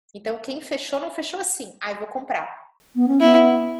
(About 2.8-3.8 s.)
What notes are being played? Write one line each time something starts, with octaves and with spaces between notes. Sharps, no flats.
B3
C#4
B3 E4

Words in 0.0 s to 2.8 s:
Então, quem fechou, não fechou assim, aí ah, vou comprar.